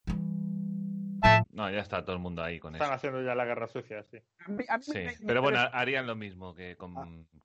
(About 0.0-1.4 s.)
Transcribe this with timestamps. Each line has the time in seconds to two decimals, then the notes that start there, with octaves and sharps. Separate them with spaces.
0.07 E3 G3
1.24 A2 F3 E5 A5